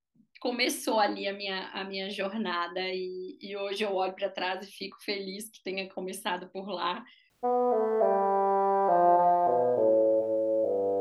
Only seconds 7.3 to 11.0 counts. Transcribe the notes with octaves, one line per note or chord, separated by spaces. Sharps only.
B3
A3
G3
F3
F3
B2
A2
A2
G2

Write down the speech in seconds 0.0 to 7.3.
começou ali a minha, a minha jornada, e, e hoje eu olho para trás e fico feliz que tenha começado por lá